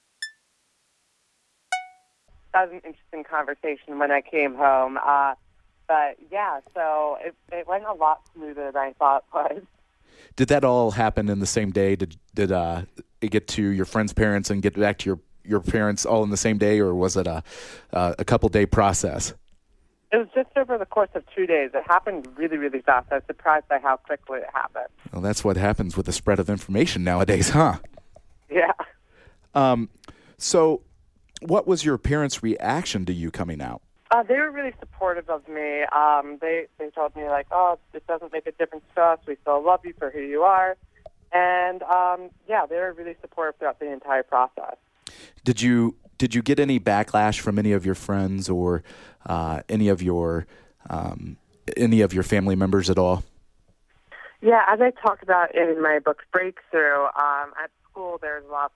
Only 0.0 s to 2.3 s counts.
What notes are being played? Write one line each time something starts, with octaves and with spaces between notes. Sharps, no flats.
A6
F#5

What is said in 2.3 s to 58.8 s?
that was an interesting conversation when I came home. Uh, but yeah, so it, it went a lot smoother than I thought it was. Did that all happen in the same day? Did did uh, it get to your friend's parents and get back to your your parents all in the same day, or was it a uh, a couple day process? It was just over the course of two days. It happened really, really fast. I was surprised by how quickly it happened. Well, that's what happens with the spread of information nowadays, huh? Yeah. Um, so, what was your parents' reaction to you coming out? Uh, they were really supportive of me. Um, they they told me like, "Oh, it doesn't make a difference to us. We still love you for who you are," and um, yeah, they were really supportive throughout the entire process. Did you did you get any backlash from any of your friends or uh, any of your um, any of your family members at all? Yeah, as I talked about in my book Breakthrough, um, at school there's a lot